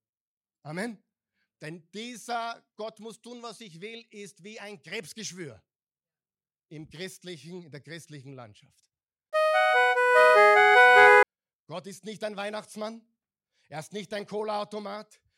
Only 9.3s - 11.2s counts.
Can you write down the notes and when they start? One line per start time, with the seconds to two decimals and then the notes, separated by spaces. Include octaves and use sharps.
9.34 D#5
9.54 F#5
9.74 B4
9.95 B4
10.15 D#5
10.35 G#4
10.56 F#5
10.76 B4
10.96 G#4